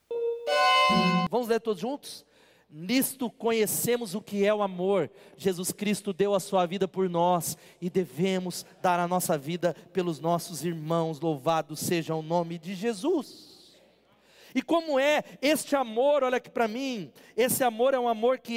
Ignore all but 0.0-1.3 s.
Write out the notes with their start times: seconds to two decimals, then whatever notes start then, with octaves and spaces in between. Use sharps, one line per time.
0.11 A#4
0.47 C5 D5 F#5
0.89 F3 F#3 A3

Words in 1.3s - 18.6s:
Vamos ler todos juntos? Nisto conhecemos o que é o amor. Jesus Cristo deu a sua vida por nós e devemos dar a nossa vida pelos nossos irmãos. Louvado seja o nome de Jesus. E como é este amor, olha aqui para mim, esse amor é um amor que